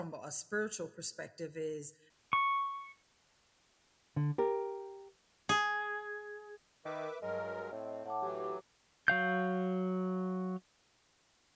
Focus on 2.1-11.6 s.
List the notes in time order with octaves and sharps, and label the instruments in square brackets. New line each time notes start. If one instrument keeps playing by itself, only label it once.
[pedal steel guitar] C#6
[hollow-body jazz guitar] D3
G4 A#4
[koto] G#4
[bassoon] D#3 [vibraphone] A#4 [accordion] B4 E5 D6
[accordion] G2 F#3 A#4 [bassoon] G#3 [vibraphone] D#5
[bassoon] A2 [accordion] C4
[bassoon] A2 [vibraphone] F#5 A5 D6
[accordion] E3 F#3 [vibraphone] G4 D6
[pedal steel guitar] F#3 F5 G6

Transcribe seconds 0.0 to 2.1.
from a spiritual perspective, is